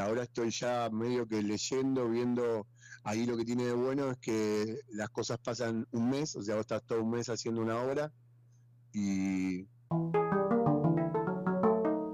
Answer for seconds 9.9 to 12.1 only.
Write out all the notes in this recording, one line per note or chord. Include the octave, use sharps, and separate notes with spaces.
E3
G#4
G3
A#3
D3
E3
E4
A4
F#3
F#3
A3
D#4